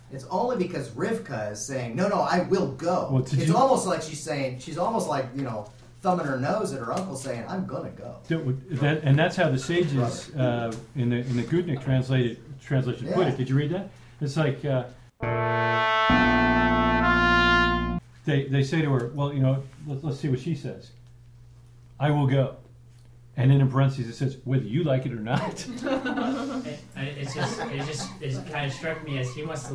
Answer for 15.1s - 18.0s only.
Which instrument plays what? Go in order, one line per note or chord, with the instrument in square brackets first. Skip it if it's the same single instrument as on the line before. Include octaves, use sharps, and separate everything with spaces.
[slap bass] A#2 [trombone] A3
[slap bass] A#1 B3
[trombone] F4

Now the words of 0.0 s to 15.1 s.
It's only because Rivka is saying, "No, no, I will go." Well, it's you- almost like she's saying, she's almost like you know, thumbing her nose at her uncle, saying, "I'm gonna go." That- and that's how the sages uh, in the in the Gutnick translated translation put it. Did you read that? It's like uh,